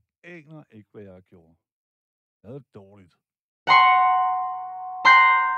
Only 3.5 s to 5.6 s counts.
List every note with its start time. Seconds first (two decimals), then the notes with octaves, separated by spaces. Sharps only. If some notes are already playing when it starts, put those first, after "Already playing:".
3.67 F#5 A#5 C6 C#6
5.05 A#5 C6 F#6 G6 A#6 C7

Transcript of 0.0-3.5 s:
aner ikke, hvad jeg gjorde. Jeg havde det dårligt.